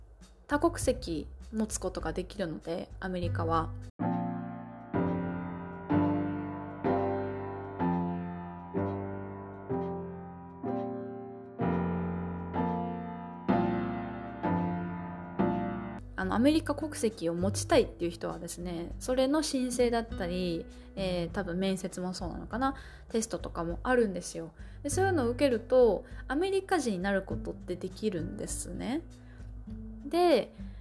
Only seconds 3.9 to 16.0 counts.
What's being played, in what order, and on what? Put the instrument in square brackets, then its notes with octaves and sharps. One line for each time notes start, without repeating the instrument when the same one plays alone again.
[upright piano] A#1 A#2 F3 C4
G1 F2 C3 G3
G1 G2 D3 F3
G1 G2 G3 C4 F4
F2 F3 C4
G1 G2 G3
F2 C3 G3 C4
A#2 G3 C4
F1 F2 C3 A#3
F2 F3 A#3
C2 A#2 F3 C4 F4
G1 F2 F3
C2 A#2 F3 D4 F4